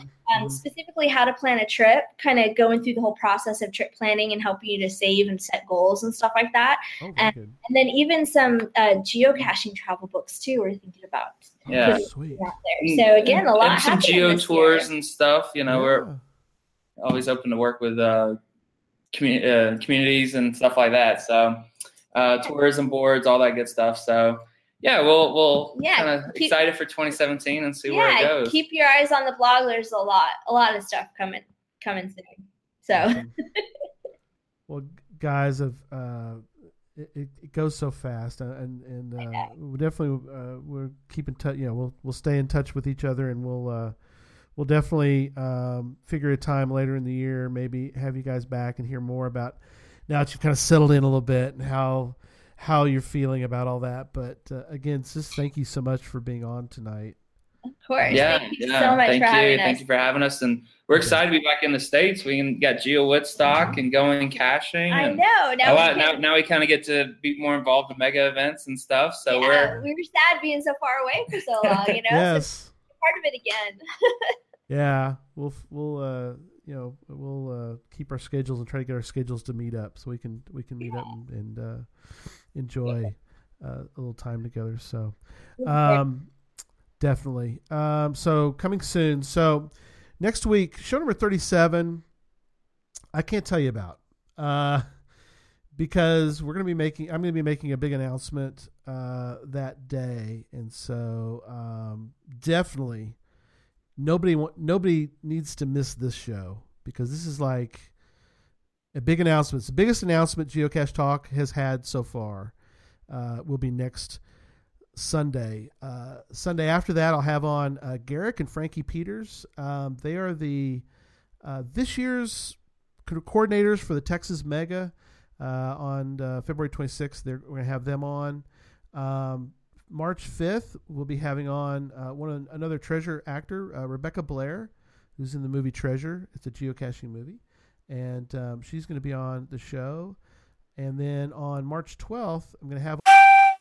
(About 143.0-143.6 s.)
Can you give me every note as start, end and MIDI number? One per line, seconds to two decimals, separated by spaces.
143.07 143.49 79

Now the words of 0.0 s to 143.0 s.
Good. Um, Mhm. specifically how to plan a trip, kind of going through the whole process of trip planning and helping you to save and set goals and stuff like that. Oh, and- And then even some uh, geocaching travel books too. We're thinking about Yeah. Sweet. there. So again, a lot and some geo tours and stuff. You know, we're always open to work with uh, commu- uh, communities and stuff like that. So, uh, tourism boards, all that good stuff. So, yeah, we'll we'll Yeah, kind of keep- excited for 2017 and see where it yeah, goes. keep your eyes on the blog. There's a lot, a lot of stuff coming, coming soon. So Awesome. well, guys, of uh, it, it, it goes so fast, uh, and and uh, we definitely uh, we're keeping touch. You know, we'll we'll stay in touch with each other, and we'll uh, we'll definitely um, figure a time later in the year, maybe have you guys back and hear more about now that you've kind of settled in a little bit and how how you're feeling about all that. But uh, again, just thank you so much for being on tonight. of course, yeah, thank you yeah. so much Thank for you, having thank us. you for having us, and we're excited to be back in the states. We can got GeoWoodstock and going caching. I and know. Now, a we lot- now, now we kind of get to be more involved in mega events and stuff. So yeah, we're we were sad being so far away for so long. You know, so part of it again. Yeah, we'll we'll uh you know we'll uh keep our schedules and try to get our schedules to meet up so we can we can meet up and, and uh, enjoy uh, a little time together. So um definitely um so coming soon. So next week show number thirty seven. I can't tell you about uh because we're going to be making I'm going to be making a big announcement uh that day and so um definitely nobody wa- nobody needs to miss this show because this is like big announcement. It's the biggest announcement Geocache Talk has had so far. Uh, will be next Sunday. Uh, Sunday after that, I'll have on uh, Garrick and Frankie Peters. Um, they are the uh, this year's co- coordinators for the Texas Mega uh, on uh, February 26th. They're, we're going to have them on. Um, March 5th, we'll be having on one another treasure actor, Rebecca Blair, who's in the movie Treasure. It's a geocaching movie, and um, she's going to be on the show. And then on March 12th, I'm going to have